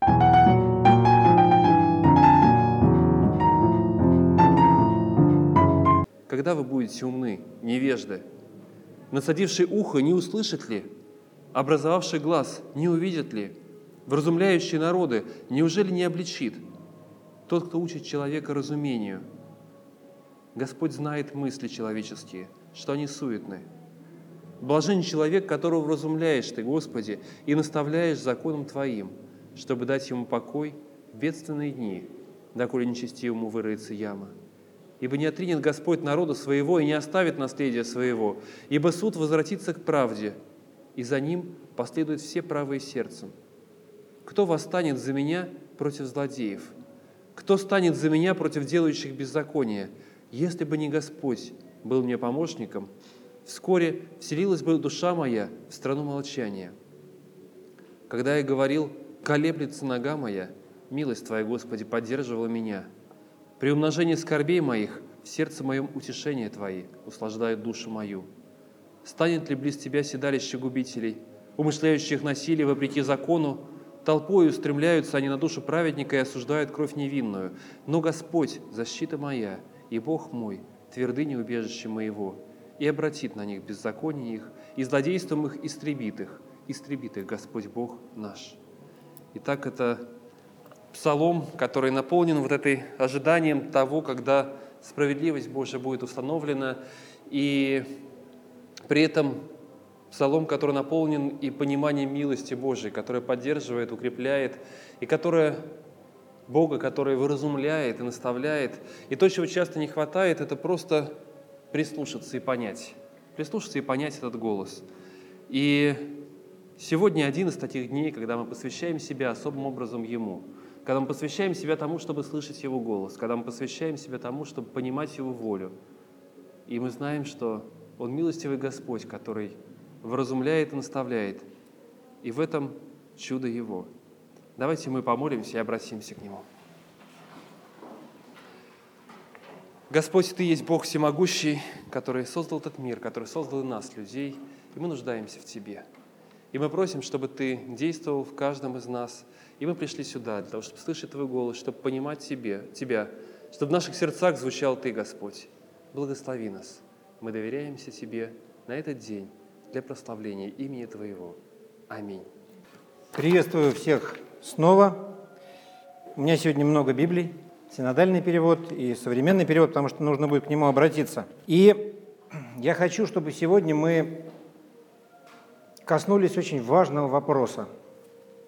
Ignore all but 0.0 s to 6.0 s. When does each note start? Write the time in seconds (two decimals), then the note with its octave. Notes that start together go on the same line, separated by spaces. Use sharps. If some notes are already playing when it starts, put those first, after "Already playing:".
0.02 G5
0.07 E2 B2 F#3 G#5
0.21 F#5
0.33 F#5
0.46 A#2 F#3
0.85 A#2 F#3 G5
1.05 G#5
1.24 G#2 F3 G#5
1.38 G5
1.51 G5
1.64 G2 E3 G#5
2.03 F2 D3 F3 A#5
2.16 G#5
2.23 A5
2.42 A#2 F#3 G#5
2.81 E2 C#3 F#3
3.21 G#2 D#3 F#3
3.40 A#5
3.60 A2 F3
3.99 F2 C3 F3
4.38 F2 C#3 E3 A5
4.57 A#5
4.77 A2 F3
5.17 G2 D3 F3
5.55 F#2 C#3 E3 B5
5.85 C6